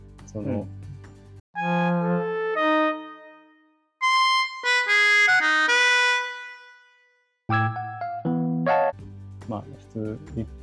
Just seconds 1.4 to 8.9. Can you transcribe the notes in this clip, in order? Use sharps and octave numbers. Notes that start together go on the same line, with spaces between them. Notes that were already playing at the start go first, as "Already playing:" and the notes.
F3 G#5
A4
D#4 D#5
C6
B4
G#4
F#5
D#4
B4
A2 G5 D6 E6 G#6
F#5
F5
E3 B3
C#5 D#5 F5 F#5 A5